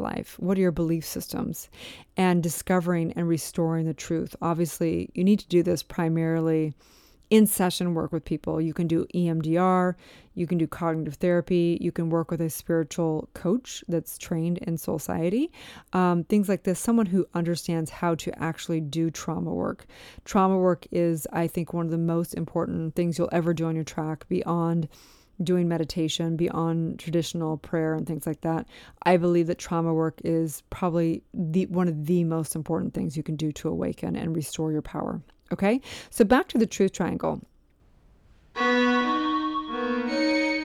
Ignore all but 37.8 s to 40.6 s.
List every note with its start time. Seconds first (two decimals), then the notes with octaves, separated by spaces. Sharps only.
38.56 B3 B5 C#6
39.03 D#4
39.69 A#3 B3
40.09 D#4 C#5 C#7